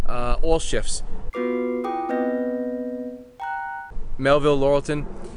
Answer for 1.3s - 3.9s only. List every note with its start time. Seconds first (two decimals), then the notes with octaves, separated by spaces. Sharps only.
1.33 B3 F4 F#4 B4 D6 C7
1.84 E4 F4 G#4 G5 D6 D#6
2.09 B3 C4 B4 D#5 G6 A#6
3.40 G5 A#5 F#6